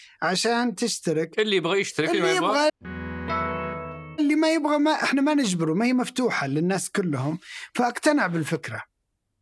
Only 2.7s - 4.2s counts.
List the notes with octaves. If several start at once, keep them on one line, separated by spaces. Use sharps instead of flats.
E2 F#3 G#3
D#3 A4 B4 C#5 E5